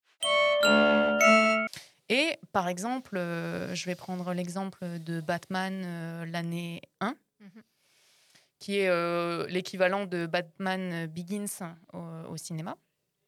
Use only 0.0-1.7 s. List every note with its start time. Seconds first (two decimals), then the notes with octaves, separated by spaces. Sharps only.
0.23 D5 E5 C#6 G7
0.63 D2 A3 F6 F7
1.21 A3 E5 F6 C#7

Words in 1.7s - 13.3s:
Et par exemple, euh, je vais prendre l'exemple de Batman euh, l'année 1, qui est euh, l'équivalent de Batman Begins au, au cinéma.